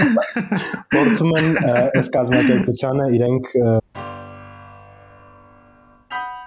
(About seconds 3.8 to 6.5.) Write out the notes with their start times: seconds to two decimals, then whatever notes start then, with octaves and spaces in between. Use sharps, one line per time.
3.95 G1 G3 G4 C6
6.10 F#5 B5 D#6 G6 B6 F7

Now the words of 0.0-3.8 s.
փորձում են այս կազմակերպությանը իրենք